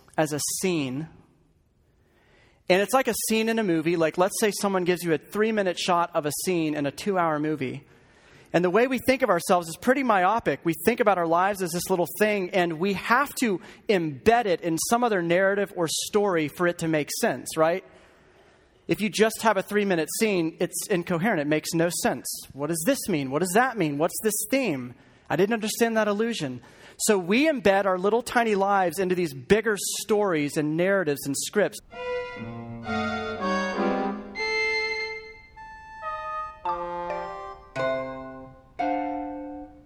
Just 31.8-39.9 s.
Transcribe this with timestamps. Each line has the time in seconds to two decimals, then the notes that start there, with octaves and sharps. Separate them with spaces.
31.92 B4 F5
32.38 A#2
32.84 F#2 A3 D#5 F5 F#5
33.37 G3 D#4 C#5 F#5 G6
33.75 G3 G#3 B3 C4 F4 G4
34.37 A4 C7
35.57 A5
36.03 D#5
36.65 F3 F4 A5 D6
37.10 G4 D5 C6
37.76 C3 C5
38.79 D4 C5 F5 F#5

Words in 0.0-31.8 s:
as a scene. And it's like a scene in a movie. Like, let's say someone gives you a three minute shot of a scene in a two hour movie. And the way we think of ourselves is pretty myopic. We think about our lives as this little thing, and we have to embed it in some other narrative or story for it to make sense, right? If you just have a three minute scene, it's incoherent. It makes no sense. What does this mean? What does that mean? What's this theme? I didn't understand that illusion. So we embed our little tiny lives into these bigger stories and narratives and scripts